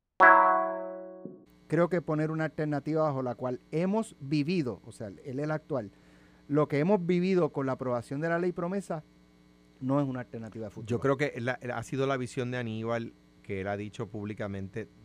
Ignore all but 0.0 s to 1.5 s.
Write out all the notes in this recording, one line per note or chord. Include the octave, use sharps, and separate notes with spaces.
F#3 E4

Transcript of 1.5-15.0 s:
creo que poner una alternativa bajo la cual hemos vivido, o sea, él es el actual, lo que hemos vivido con la aprobación de la ley promesa, no es una alternativa de futuro. Yo creo que ha sido la visión de Aníbal que él ha dicho públicamente